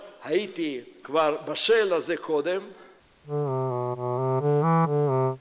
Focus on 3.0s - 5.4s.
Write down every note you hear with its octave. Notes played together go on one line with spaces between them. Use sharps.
D3
C3
B2
B2
C3
D3
E3
D3
C3